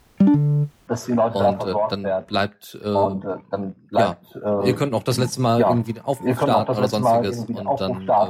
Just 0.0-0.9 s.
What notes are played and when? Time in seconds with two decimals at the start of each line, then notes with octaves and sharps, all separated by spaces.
0.20 G3
0.27 D4
0.34 D3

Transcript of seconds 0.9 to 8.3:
dass die Leute da Und äh, versorgt dann werden. bleibt, äh, Und äh, dann ja, bleibt, äh, ihr könnt auch das letzte Mal ja, irgendwie einen Aufruf starten das oder sonstiges